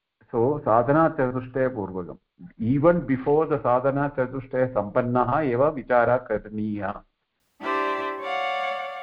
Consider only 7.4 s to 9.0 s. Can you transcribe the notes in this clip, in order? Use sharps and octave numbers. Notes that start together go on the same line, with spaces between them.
D4 E4 G4 C5 D5 E5
C#5 D5 F5 F#5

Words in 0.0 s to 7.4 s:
so sadhana chatushtaya purvakam even before the sadhana chatushtaya sampannah eva vichara karniya